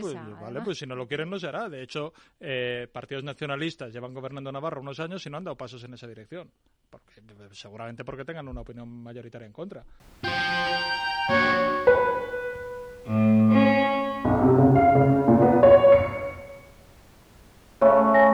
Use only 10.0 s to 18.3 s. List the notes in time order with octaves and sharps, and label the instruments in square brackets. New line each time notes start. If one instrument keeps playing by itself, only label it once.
[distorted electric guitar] F4 C5 [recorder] G5
[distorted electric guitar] A#5
[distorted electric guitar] A#3 D4 [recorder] F#4 [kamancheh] C#5
[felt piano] B4
[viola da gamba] A2
C#4
[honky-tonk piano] B1
C3
C#3
F5
C#3
A#2
B3
C#5
C#7
[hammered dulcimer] C#3 A3 C#4 [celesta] C#5
[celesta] G#5 A#6